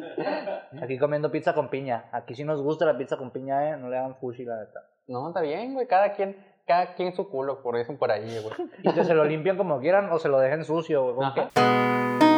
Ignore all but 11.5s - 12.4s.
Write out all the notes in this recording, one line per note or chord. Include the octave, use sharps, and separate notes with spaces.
B2 G#3 B3
D#4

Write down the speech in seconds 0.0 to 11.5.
Aquí comiendo pizza con piña. Aquí sí nos gusta la pizza con piña, eh. No le hagan fushi, la neta. No, está bien, güey. Cada quien cada quien su culo, por eso por ahí, güey. Y que se lo limpian como quieran o se lo dejen sucio, güey.